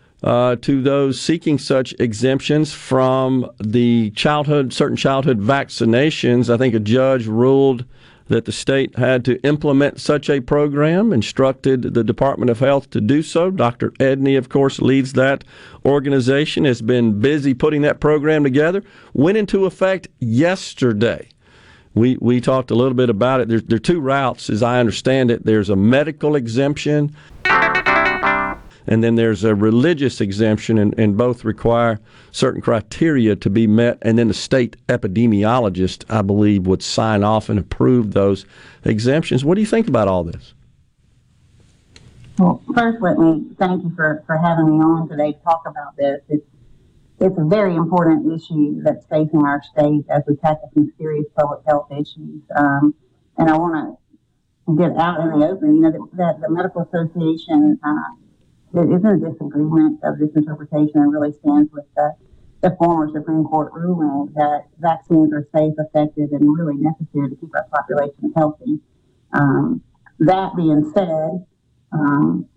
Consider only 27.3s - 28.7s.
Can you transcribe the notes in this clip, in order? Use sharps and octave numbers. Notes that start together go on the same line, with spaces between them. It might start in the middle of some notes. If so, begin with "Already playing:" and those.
F#4
D3 F#3 A3 C4 G4
E4
F#4
C3 G3 D4 F#4
E4
F#4
C3 G3 D4